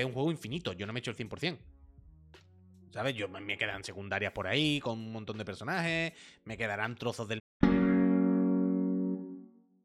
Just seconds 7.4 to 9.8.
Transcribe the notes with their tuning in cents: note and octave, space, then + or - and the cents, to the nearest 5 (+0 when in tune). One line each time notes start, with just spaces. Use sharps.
F#3 +20 A#3 +0 C#4 +0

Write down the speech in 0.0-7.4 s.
es un juego infinito. Yo no me he hecho el 100%. ¿Sabes? Yo me quedan secundarias por ahí con un montón de personajes. Me quedarán trozos del